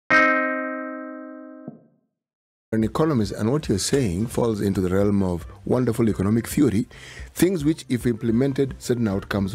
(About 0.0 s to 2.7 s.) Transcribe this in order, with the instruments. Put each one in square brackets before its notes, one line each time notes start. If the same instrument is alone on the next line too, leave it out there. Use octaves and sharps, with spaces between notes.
[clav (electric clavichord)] C4 D#4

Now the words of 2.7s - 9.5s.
an economist, and what you're saying falls into the realm of wonderful economic theory, things which, if implemented, certain outcomes